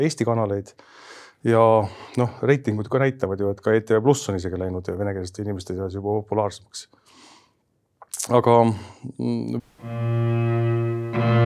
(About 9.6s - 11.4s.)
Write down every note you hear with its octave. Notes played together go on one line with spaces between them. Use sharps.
A#2
A#2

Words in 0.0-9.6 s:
Eesti kanaleid ja noh, reitingud ka näitavad ju, et ka ETV Pluss on isegi läinud venekeelsete inimeste seas juba populaarsemaks. aga mm,